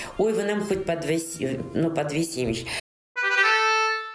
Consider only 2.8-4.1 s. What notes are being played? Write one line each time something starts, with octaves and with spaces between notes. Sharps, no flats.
B4
G4
B4
G4
A4